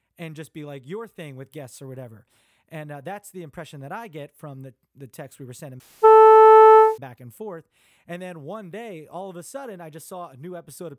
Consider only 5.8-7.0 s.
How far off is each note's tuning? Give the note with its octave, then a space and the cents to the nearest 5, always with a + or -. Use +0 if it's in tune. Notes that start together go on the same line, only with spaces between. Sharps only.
A4 -5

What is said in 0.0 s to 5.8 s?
and just be like your thing with guests or whatever. And uh, that's the impression that I get from the the text we were sending